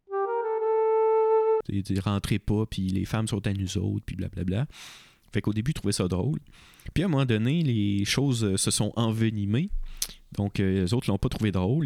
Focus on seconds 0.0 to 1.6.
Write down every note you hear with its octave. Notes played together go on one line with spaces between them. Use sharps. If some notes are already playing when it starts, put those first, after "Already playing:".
G4
A#4
A4
A4